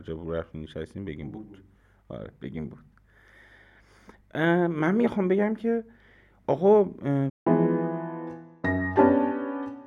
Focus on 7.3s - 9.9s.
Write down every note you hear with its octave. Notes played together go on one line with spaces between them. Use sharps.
E3 F3 G#3 B3
F#2 A#6
B3 C#4 D4 G4 A5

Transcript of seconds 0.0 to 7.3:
جا رفتیم نشستیم بگیم بود. آره بگیم بود. من می‌خوام بگم که آقا